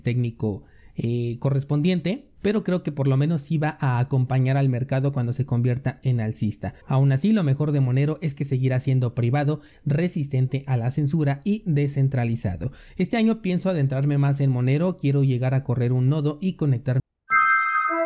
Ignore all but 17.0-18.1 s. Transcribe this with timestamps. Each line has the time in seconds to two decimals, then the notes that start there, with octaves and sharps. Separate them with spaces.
17.30 D#6 E6 G6 C7
17.90 E4 E5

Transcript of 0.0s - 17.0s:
técnico eh, correspondiente, pero creo que por lo menos va a acompañar al mercado cuando se convierta en alcista. Aún así, lo mejor de Monero es que seguirá siendo privado, resistente a la censura y descentralizado. Este año pienso adentrarme más en Monero, quiero llegar a correr un nodo y conectar